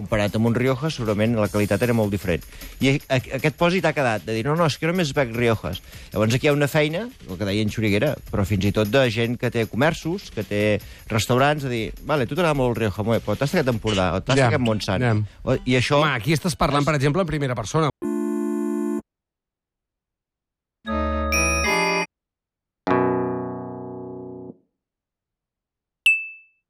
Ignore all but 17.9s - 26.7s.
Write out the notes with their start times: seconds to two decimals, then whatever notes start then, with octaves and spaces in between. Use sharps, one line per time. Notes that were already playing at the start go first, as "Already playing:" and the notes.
18.02 A3 D4 F4
20.87 D2 A3 D#4 C#5 D#6
21.32 E3 D7 D#7
21.64 F3 D4 G4 G#4 D#5 B5 C7
22.87 F#2 B2
26.06 E7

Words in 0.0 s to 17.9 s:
comparat amb un Rioja, segurament la qualitat era molt diferent. I a, a, aquest pòsit ha quedat, de dir, no, no, és que només bec Riojas. Llavors aquí hi ha una feina, el que deia en Xuriguera, però fins i tot de gent que té comerços, que té restaurants, de dir, vale, tu t'agrada molt el Rioja, molt però t'has ficat Empordà, o t'has Ja, ficat Montsant. ja. O- I això... Home, aquí estàs parlant, per exemple, en primera persona.